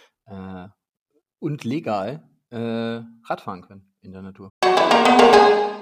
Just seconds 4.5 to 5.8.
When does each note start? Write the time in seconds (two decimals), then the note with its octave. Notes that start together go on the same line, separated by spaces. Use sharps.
4.63 F#3 F#4
4.77 E3 E4
4.91 A#3 A#4
5.05 B3 B4
5.19 A#3 A#4
5.33 G#3 G#4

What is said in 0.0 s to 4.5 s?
äh, und legal äh, Radfahren können in der Natur.